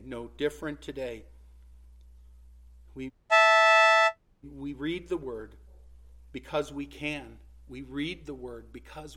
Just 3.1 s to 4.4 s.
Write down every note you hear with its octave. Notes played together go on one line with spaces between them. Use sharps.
E5 A5